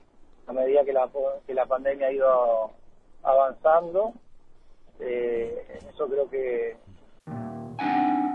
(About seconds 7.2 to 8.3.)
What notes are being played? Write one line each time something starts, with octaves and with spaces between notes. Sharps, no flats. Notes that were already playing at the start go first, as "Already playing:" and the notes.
D#2 A#2
C4 D4 D#4 F#5 G#5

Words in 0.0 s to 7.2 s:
a medida que la, que la pandemia ha ido avanzando. Eh, eso creo que